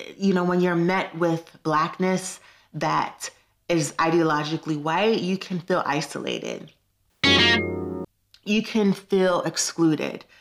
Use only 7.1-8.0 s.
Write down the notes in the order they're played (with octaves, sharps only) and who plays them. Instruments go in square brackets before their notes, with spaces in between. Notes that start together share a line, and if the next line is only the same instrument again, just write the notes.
[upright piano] F#2 F3 G#3 D#4 F#4 [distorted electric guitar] C#4
[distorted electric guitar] A#3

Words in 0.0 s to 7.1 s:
you know, when you're met with blackness that is ideologically white, you can feel isolated.